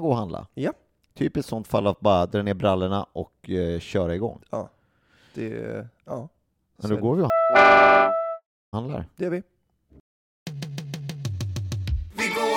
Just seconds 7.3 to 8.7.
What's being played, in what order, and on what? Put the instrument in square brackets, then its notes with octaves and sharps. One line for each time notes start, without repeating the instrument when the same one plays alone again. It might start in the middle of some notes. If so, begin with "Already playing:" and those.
Already playing: [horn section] E5
B2 G3 D4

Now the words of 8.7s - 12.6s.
handlar. Det gör. Vi